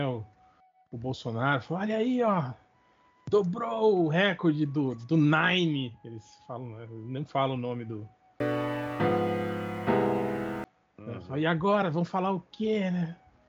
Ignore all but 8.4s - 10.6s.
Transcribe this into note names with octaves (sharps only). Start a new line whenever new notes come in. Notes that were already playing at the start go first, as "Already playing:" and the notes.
Already playing: B2 B3 D4 A4
G#2 F3 B3
C2 C3 G#3 B3 E4